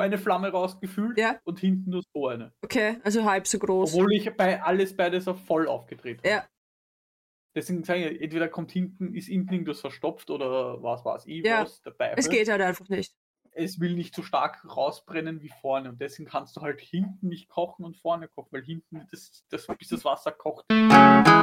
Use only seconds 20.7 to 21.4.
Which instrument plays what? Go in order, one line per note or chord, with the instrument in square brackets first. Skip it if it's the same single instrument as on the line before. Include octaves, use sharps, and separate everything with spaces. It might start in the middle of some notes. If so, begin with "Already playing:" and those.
Already playing: [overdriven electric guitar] A3
[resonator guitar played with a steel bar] C#3 F#3 C#4
E3 G#3